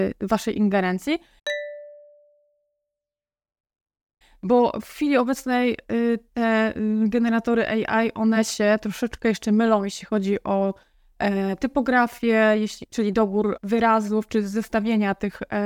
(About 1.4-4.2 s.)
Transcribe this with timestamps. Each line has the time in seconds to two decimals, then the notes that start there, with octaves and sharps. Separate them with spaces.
1.47 D5 B6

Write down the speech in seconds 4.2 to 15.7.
bo w chwili obecnej e, te generatory AI, one się troszeczkę jeszcze mylą, jeśli chodzi o typografię, czyli dobór wyrazów, czy zestawienia tych